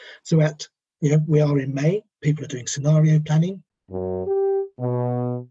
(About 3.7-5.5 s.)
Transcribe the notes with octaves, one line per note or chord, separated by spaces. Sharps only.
F#2
G4
B2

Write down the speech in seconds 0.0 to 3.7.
So at you know, we are in May. People are doing scenario planning.